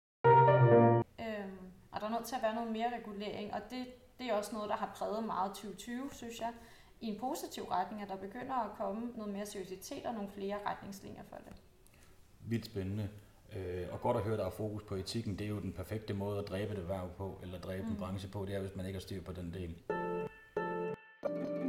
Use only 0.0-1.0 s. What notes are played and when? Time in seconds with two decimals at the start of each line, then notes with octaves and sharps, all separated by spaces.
0.24 C3 A#4
0.48 D5
0.60 A#2
0.71 A#3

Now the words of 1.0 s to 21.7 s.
øhm, og der er nødt til at være noget mere regulering, og det, det er også noget, der har præget meget 2020, synes jeg, i en positiv retning, at der begynder at komme noget mere seriøsitet og nogle flere retningslinjer for det. Vildt spændende. Øh, og godt at høre, at der er fokus på etikken. Det er jo den perfekte måde at dræbe det værv på, eller dræbe mm. en branche på, det er, hvis man ikke har styr på den del.